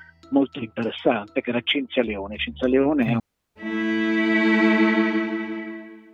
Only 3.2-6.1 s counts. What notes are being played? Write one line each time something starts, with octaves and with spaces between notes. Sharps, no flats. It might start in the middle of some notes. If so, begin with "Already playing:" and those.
A3 E4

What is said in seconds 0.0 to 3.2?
molto interessante che era Cinzia Leone. Cinzia Leone è mm.